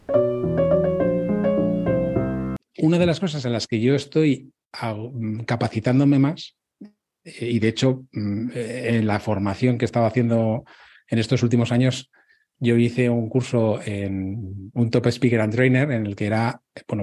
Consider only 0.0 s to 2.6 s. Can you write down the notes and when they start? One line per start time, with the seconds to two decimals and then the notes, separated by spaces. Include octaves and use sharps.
0.09 C#5
0.14 B2 D5
0.43 E2
0.58 C#5
0.71 F#3 D5
0.84 C#5
1.00 A#1 C5
1.29 G#3
1.44 C#5
1.57 A#1
1.86 C2 C5
2.16 C2